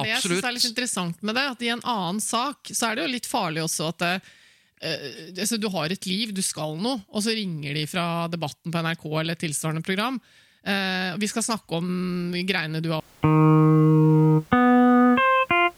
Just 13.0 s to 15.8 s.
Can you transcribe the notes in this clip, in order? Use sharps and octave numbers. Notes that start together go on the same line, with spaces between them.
D#3
B3
C5
F4